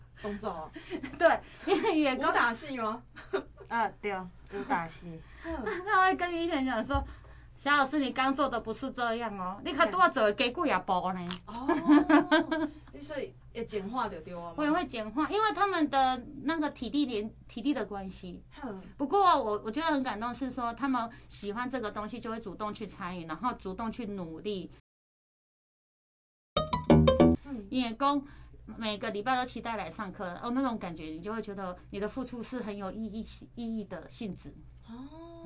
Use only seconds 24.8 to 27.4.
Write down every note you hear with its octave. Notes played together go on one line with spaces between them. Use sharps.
D#5
B5
D#2
C5
E2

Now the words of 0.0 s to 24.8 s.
动作啊，对，因为也武打戏吗？啊， 对，武打戏。他会跟医生讲说：“小老师，你刚做的不是这样哦，你看多做给几啊步呢？”哦，所以也简化就对啊。我也会简化，因为他们的那个体力连体力的关系。不过我我觉得很感动，是说他们喜欢这个东西，就会主动去参与，然后主动去努力。